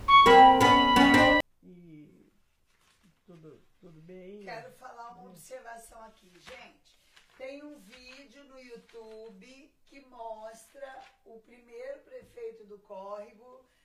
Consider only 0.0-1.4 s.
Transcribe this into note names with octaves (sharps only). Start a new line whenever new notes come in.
C#6
A#3 C4 B5
B3 C#4 B5
B3 C#4
C4 D4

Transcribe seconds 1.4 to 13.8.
e tudo, tudo bem. Quero falar uma observação aqui, gente. Tem um vídeo no YouTube que mostra o primeiro prefeito do Córrego